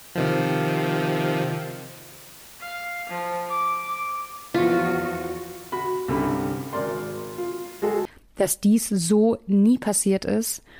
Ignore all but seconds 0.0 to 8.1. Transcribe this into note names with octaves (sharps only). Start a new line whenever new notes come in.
C3 D#3 F3
F5
F3
D6
E2 F3 F4 F#4
F#4 B5
C2 G2 D3 C#4 B5
G#1 A#4 D5 C6
F4
G#3 F#4 G#4 A4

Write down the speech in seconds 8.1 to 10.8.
dass dies so nie passiert ist